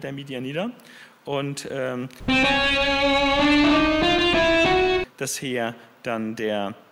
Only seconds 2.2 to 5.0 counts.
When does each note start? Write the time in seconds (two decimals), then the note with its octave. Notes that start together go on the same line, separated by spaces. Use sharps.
2.29 C4
2.44 C#4
3.39 D4
3.64 E4
3.71 D#4
4.03 F4
4.19 F4
4.34 E4
4.66 F#4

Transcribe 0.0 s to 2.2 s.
der Midianiter und ähm,